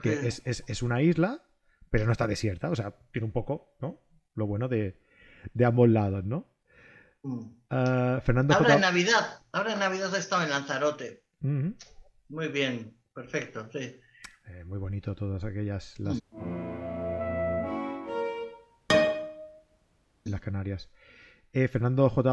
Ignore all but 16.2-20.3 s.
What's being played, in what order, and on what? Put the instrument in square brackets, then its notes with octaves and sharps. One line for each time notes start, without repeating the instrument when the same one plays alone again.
[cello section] F2 A#2 [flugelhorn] E4
[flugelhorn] E5
E5
[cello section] A#3 E4 F#4 [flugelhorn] C#4
[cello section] A#4 [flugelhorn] C#5
[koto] D#5